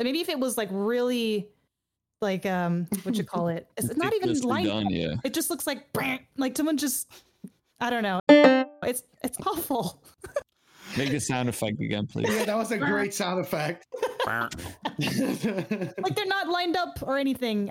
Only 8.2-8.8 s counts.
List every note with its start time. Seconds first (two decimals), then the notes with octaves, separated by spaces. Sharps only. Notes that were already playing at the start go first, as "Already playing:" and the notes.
8.29 D4
8.44 C4